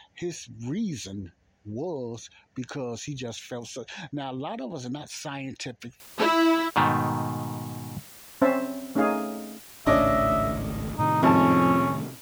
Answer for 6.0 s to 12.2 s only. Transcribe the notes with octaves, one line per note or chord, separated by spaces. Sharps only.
E4
G#2 B2 D#3 A3
C4 C#4 C5 E5 A5
A3 C#4 D#4 G#4 F5
G#1 C#2 A2 C#4 D4 D#5 E5
A2 C3 D#3 D#4
G#1 F2 C#4 A5